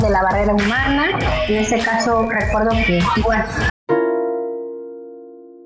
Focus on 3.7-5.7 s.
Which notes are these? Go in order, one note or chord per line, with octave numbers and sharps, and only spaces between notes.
C#4 E4 F4 A#4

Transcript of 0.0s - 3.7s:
De la barrera humana. En ese caso recuerdo que igual